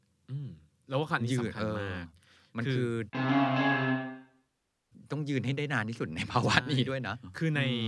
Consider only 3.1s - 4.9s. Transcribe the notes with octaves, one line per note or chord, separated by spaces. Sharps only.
C3
C#3
C3
C#3
C3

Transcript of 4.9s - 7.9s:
ต้องยืนให้ได้นานที่สุดในภาวะใช่นี้ด้วยนะ คือในอื